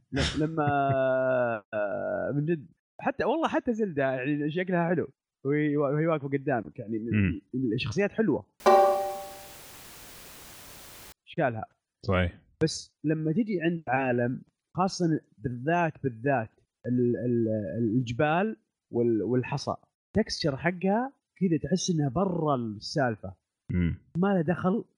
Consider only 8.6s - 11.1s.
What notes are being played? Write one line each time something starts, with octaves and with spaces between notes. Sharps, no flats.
F#4 G4 D5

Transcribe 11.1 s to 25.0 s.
اشكالها صحيح. بس لما تجي عند عالم خاصة بالذات بالذات ال- ال- الجبال وال- والحصى texture حقها كذا تحس إنها برا السالفة. ما له دخل